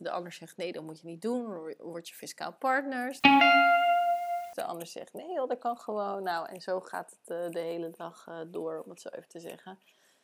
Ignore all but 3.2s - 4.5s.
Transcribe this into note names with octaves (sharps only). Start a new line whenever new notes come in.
C#4
F5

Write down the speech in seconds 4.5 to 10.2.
De ander zegt, nee dat kan gewoon. Nou, en zo gaat het de hele dag door, om het zo even te zeggen.